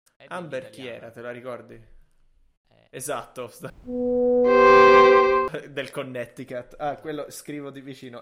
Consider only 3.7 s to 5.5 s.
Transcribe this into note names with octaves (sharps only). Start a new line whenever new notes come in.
B3
G4 C5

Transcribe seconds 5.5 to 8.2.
del Connecticut. Ah, quello scrivo di vicino.